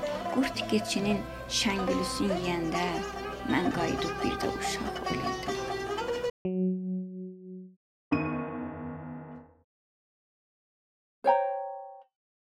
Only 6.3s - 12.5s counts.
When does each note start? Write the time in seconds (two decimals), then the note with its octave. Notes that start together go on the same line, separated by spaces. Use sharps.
6.45 F#3
8.11 F#1 E2 D#3 C#6 D#7
11.24 C5 C#5 G5 A#5